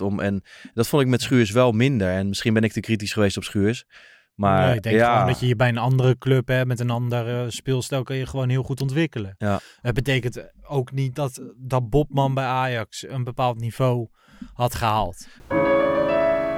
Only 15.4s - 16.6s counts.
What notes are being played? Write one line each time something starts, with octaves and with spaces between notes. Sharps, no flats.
D2 C#3 E3 C#5
C#5
D5
D5
E5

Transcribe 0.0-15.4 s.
Om, en dat vond ik met Schuurs wel minder. En misschien ben ik te kritisch geweest op Schuurs. Maar Nee, ik denk ja, gewoon dat je je bij een andere club hè, met een ander eh, speelstijl kan je gewoon heel goed ontwikkelen. Ja. Het betekent ook niet dat, dat Bobman bij Ajax een bepaald niveau had gehaald.